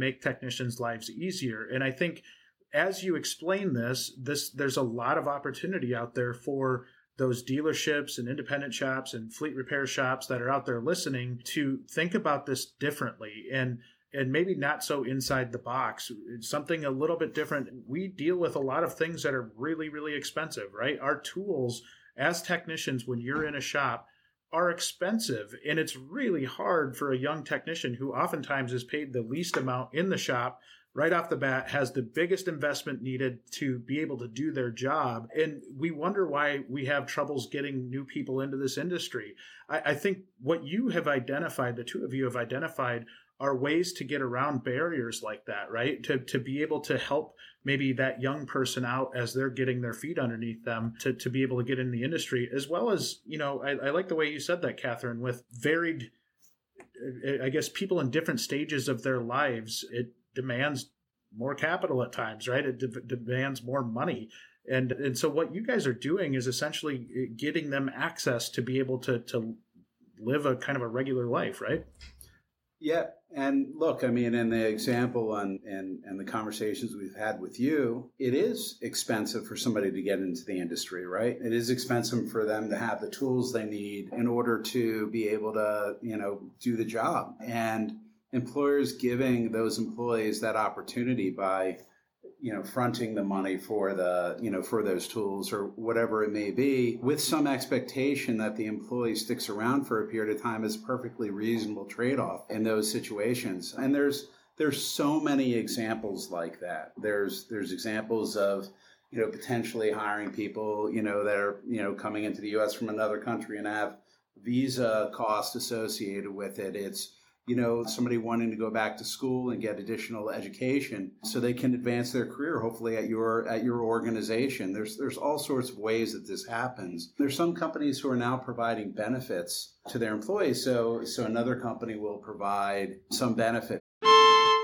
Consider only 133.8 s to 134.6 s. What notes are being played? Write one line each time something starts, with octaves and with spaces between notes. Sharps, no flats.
A4 C6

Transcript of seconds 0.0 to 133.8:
make technicians lives easier and i think as you explain this this there's a lot of opportunity out there for those dealerships and independent shops and fleet repair shops that are out there listening to think about this differently and and maybe not so inside the box. Something a little bit different. We deal with a lot of things that are really really expensive right? Our tools as technicians when you're in a shop are expensive and it's really hard for a young technician who oftentimes is paid the least amount in the shop right off the bat has the biggest investment needed to be able to do their job. And we wonder why we have troubles getting new people into this industry. I, I think what you have identified the two of you have identified are ways to get around barriers like that, right? To, to be able to help maybe that young person out as they're getting their feet underneath them to, to be able to get in the industry, as well as, you know, I, I like the way you said that, Kathryn, with varied, I guess, people in different stages of their lives. It demands more capital at times, right? It de- demands more money. And, and so what you guys are doing is essentially eh, getting them access to be able to, to live a kind of a regular life, right? Yeah, and look, I mean, in the example and and and the conversations we've had with you, it is expensive for somebody to get into the industry, right? It is expensive for them to have the tools they need in order to be able to, you know, do the job. And employers giving those employees that opportunity by you know, fronting the money for the, you know, for those tools or whatever it may be with some expectation that the employee sticks around for a period of time is perfectly reasonable trade off in those situations. And there's, there's so many examples like that. There's, there's examples of, you know, potentially hiring people, you know, that are, you know, coming into the U.S. from another country and have visa cost associated with it. It's, you know, somebody wanting to go back to school and get additional education so they can advance their career, hopefully at your, at your organization. There's, there's all sorts of ways that this happens. There's some companies who are now providing benefits to their employees. So, so another company will provide some benefit.